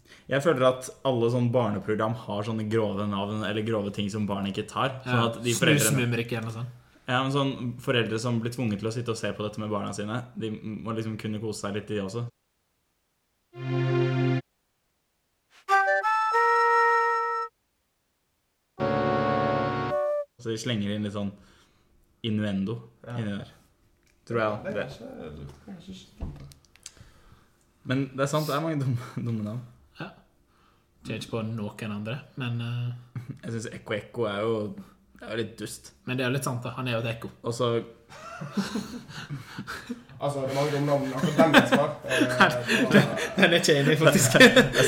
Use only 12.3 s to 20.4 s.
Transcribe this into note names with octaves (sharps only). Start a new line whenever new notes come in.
C3 F4
G4 D6
D5
A5 E6
A#4
D2 A2 C#3 A#3 F#4 C#5
D5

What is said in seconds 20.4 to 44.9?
Så de slenger inn litt sånn innuendo Ja. inni der. Tror jeg. Det er ikke. Men det er sant, det er mange dumme, dumme navn. Kjenner ikke på noen andre, men, uh... Jeg syns Ekko Ekko er jo Det er litt dust. men det er jo litt sant, da. Han er jo et ekko. Og så Altså, det var jo dumme navn. Akkurat den jeg. Eh, Den er ikke enig, faktisk.